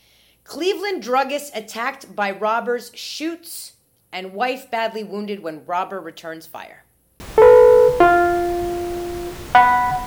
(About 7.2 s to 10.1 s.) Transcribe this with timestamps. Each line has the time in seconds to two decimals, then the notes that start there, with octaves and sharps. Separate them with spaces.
7.38 A4 B4
8.00 F4
9.55 F#5 B5